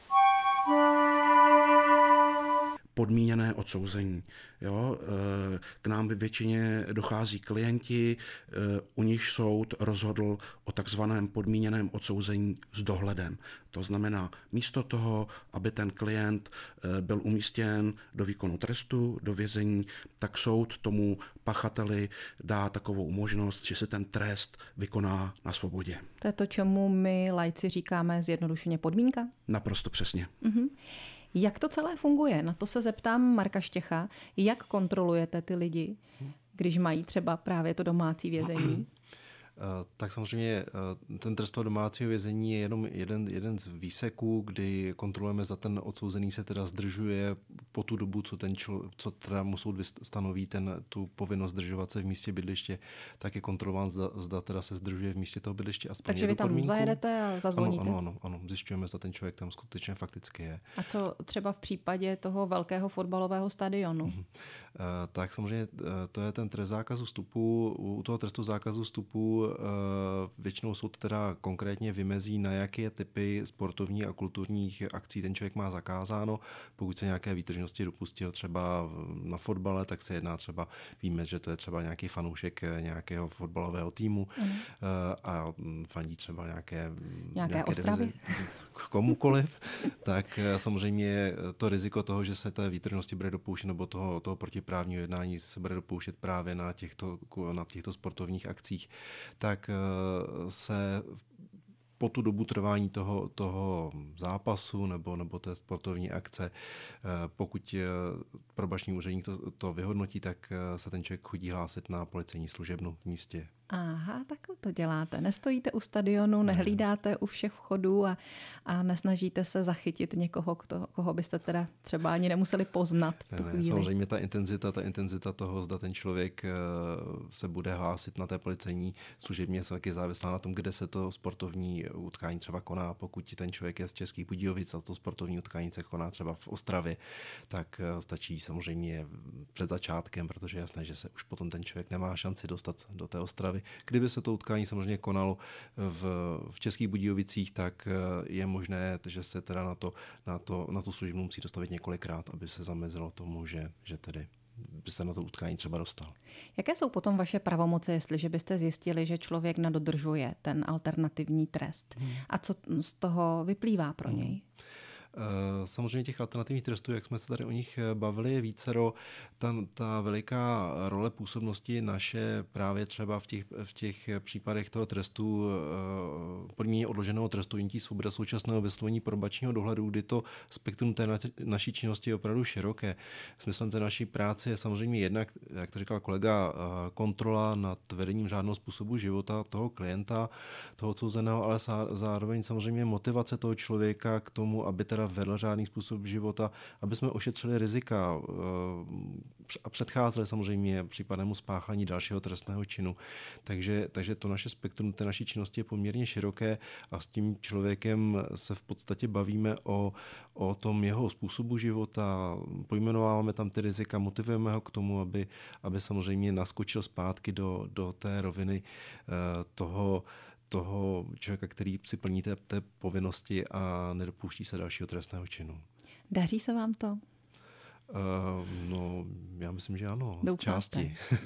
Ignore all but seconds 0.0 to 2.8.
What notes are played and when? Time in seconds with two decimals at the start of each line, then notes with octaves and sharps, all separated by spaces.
0.11 G5 C#6
0.66 D4 B5